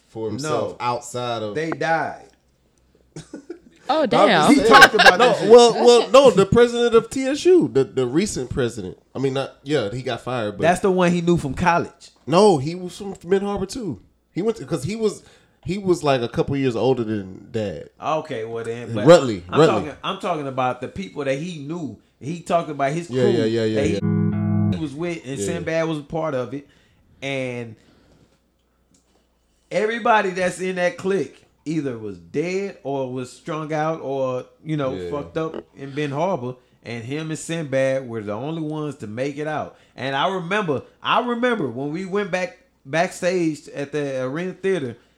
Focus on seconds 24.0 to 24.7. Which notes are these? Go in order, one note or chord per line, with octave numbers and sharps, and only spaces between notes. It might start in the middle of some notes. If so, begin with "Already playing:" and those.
Already playing: G#2 E3 G#3
G#2 E3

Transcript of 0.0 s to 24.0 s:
for himself No. outside of. They died. Oh damn. He talked about no, well, well, no. The president of TSU, the the recent president. I mean, not yeah, he got fired, but That's the one he knew from college. no, he was from Ben Harbor too. He went because he was he was like a couple years older than Dad. Okay, well then, but Rudley, I'm Rudley. talking. I'm talking about the people that he knew. He talked about his crew Yeah, yeah, yeah, yeah, that yeah.